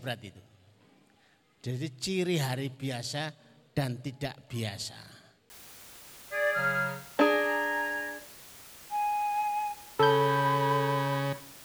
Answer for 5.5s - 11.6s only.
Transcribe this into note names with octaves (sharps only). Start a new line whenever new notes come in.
G#4 D5
C#3 F#3 F6
D4 G#4 G#5 A#5
G#5
C#3 A4 B5 G6